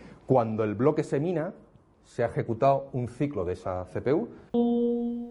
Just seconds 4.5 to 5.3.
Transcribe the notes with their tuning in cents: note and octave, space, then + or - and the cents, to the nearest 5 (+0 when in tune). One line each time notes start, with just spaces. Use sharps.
A#3 +35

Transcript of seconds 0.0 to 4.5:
cuando el bloque se mina, se ha ejecutado un ciclo de esa CPU